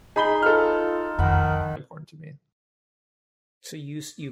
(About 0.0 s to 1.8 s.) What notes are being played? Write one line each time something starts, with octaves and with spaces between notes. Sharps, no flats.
D#4 G#4 B5 G7
F4 A4 F6
F2 D#3 F#5 B5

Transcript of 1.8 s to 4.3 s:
important to me. So you you